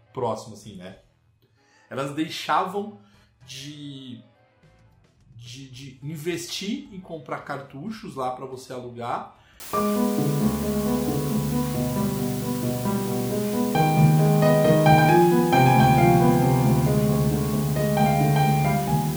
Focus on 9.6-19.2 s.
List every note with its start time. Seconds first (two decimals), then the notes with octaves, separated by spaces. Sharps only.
9.73 G#3 D6
9.96 B3
10.18 D3
10.41 D2
10.63 G#3
10.86 B3
11.08 D3
11.30 D2
11.52 B3
11.74 B2
11.96 G3
12.19 B2
12.42 B3
12.63 B2
12.85 G3
13.07 B2
13.31 G#3
13.53 B3
13.75 D#3 G5
13.97 D#2
14.19 G#3
14.42 B3 D#5
14.64 D#3 D#5
14.86 D#2 G5
14.98 G5
15.09 F3 G#5
15.31 B3
15.53 C3 G5
15.66 G#5
15.75 D2 G5
15.97 F3 F5
16.20 B3
16.42 C3
16.64 D2
16.86 G#3
17.09 D2
17.31 D3
17.53 D2
17.76 G#3 D#5
17.97 D2 G5
18.06 F5
18.20 D3
18.36 G5
18.43 D2
18.65 G3 F5
18.87 D#2 G#5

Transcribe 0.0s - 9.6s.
próximo, assim, né? Elas deixavam de de, de investir em comprar cartuchos lá para você alugar.